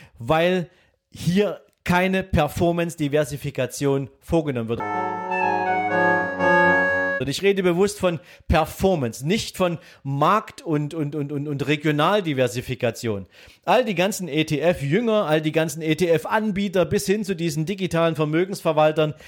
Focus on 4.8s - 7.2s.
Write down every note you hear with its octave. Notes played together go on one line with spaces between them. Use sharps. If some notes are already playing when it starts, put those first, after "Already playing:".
Already playing: G#2 A4
F#3
F#3
A5
G#2 G#5
G#2 F#5
F3 C#5
F#2
F3 C#5
F#2
F#2